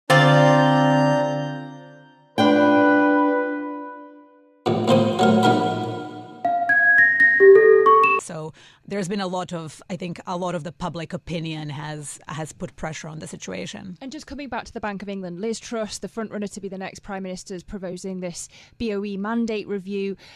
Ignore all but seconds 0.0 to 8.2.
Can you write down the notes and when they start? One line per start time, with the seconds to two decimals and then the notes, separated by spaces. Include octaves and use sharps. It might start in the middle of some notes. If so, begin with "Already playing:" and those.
0.10 D3 C4 D4 F4 D5 A#5 G6
2.38 D4 F4 B4 G5
4.66 A1 A#2
4.88 A2 A#3 C5 D#6
5.19 F#3 A3 A#4
5.43 A#1 D#4 A#4 F#5 B5
6.45 F5
6.69 G#6
6.98 A#6
7.20 A#6
7.40 G4
7.55 A4
7.86 C#6
8.04 E7